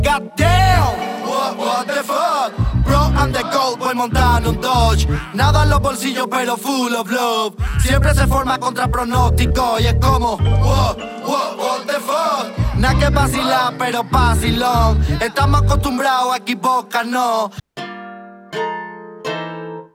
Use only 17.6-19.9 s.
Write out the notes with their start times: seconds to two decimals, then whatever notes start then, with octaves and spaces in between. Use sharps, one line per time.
17.77 G3 A#3 F4
18.53 F3 G#3 A4 A#5
19.25 E3 A#3 D#4 A4 A#4 C5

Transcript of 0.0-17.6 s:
God damn, what, what the fuck? Bro, I'm the gold, voy montando un Dodge. Nada en los bolsillos, pero full of love. Siempre se forma contra pronóstico y es como, what, what the fuck? Nada que vacilar, pero vacilón. Estamos acostumbrados a equivocarnos.